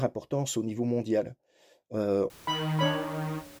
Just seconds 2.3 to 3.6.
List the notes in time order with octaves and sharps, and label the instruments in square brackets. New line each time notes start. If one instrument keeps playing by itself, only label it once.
[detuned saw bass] D#3 [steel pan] B5
[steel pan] D4 C#5 B5